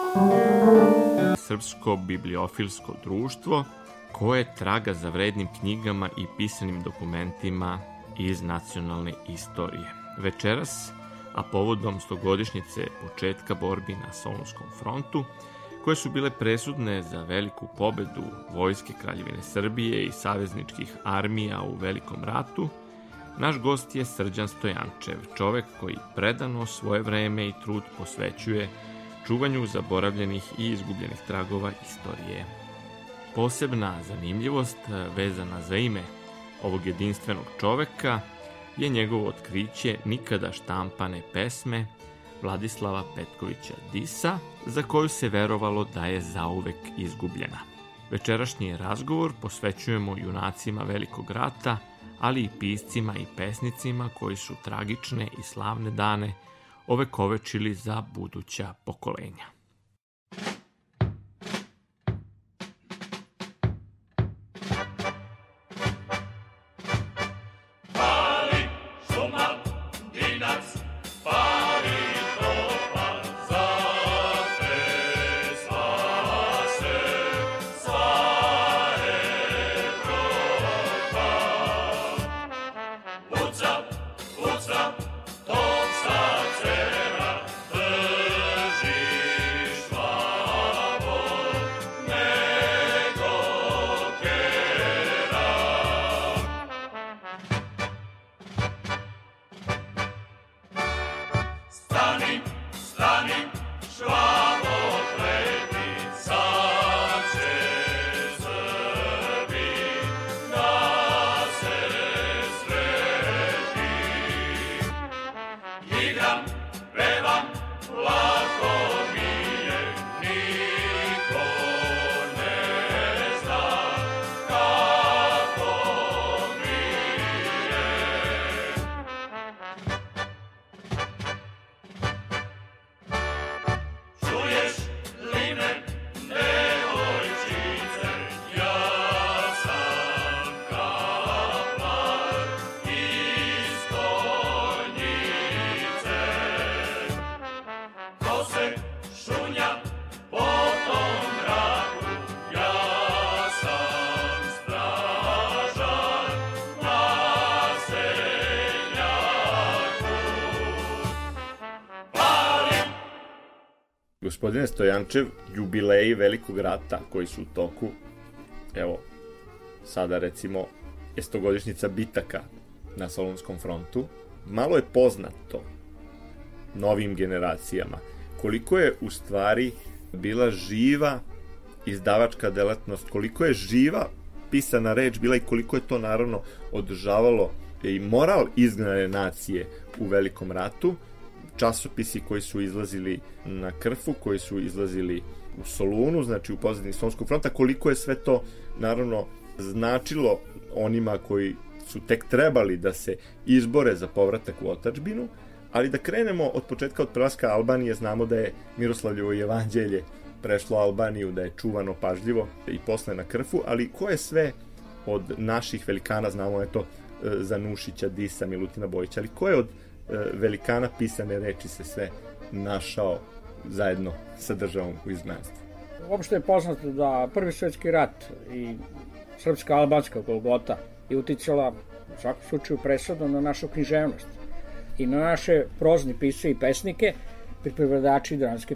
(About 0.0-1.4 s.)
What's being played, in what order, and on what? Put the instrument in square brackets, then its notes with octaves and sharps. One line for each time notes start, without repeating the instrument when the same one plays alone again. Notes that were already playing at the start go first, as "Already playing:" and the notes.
Already playing: [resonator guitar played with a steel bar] F#4
[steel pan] G3
[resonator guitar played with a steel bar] A#3
[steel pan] G#3
A3
[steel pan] G#3 [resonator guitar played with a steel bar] D4
[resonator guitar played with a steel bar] F#3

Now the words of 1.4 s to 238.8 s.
Srpsko bibliofilsko društvo koje traga za vrednim knjigama i pisanim dokumentima iz nacionalne istorije. Večeras a povodom stogodišnjice početka borbi na Solunskom frontu, koje su bile presudne za veliku pobedu Vojske Kraljevine Srbije i savezničkih armija u Velikom ratu, naš gost je Srđan Stojančev, čovek koji predano svoje vreme i trud posvećuje čuvanju zaboravljenih i izgubljenih tragova istorije. Posebna zanimljivost vezana za ime ovog jedinstvenog čoveka– je njegovo otkriće nikada štampane pesme Vladislava Petkovića Disa, za koju se verovalo da je zauvek izgubljena. Večerašnji razgovor posvećujemo junacima Velikog rata, ali i piscima i pesnicima koji su tragične i slavne dane ovekovečili za buduća pokolenja. Gospodine Stojančev, jubileji velikog rata koji su u toku, evo, sada recimo je stogodišnjica bitaka na Solunskom frontu, malo je poznato novim generacijama koliko je u stvari bila živa izdavačka delatnost, koliko je živa pisana reč bila i koliko je to naravno održavalo i moral izgnane nacije u velikom ratu časopisi koji su izlazili na Krfu, koji su izlazili u Solunu, znači u pozadini Solunskog fronta, koliko je sve to naravno značilo onima koji su tek trebali da se izbore za povratak u otačbinu, ali da krenemo od početka od prelaska Albanije, znamo da je Miroslavljevo evanđelje prešlo Albaniju, da je čuvano pažljivo i posle na Krfu, ali ko je sve od naših velikana, znamo je to e, Zanušića, Disa, Milutina Bojića, ali ko je od velikana pisane reči se sve našao zajedno sa državom u izgnanstvu. Uopšte je poznato da prvi svetski rat i srpska albanska Golgota je uticala u svakom slučaju presudno na našu književnost i na naše prozni pisce i pesnike, priprevadači i dranske